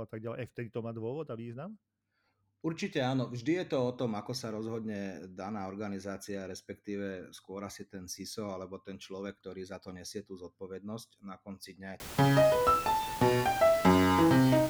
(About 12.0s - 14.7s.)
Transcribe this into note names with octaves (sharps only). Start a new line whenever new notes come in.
C#3
D#5
B4
E6
A5
B2
G5
E5
F#2
E3
C3
D#4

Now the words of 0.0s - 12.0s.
a tak ďalej, aj vtedy to má dôvod a význam? Určite áno. Vždy je to o tom, ako sa rozhodne daná organizácia, respektíve skôr asi ten CISO alebo ten človek, ktorý za to nesie tú zodpovednosť. Na konci dňa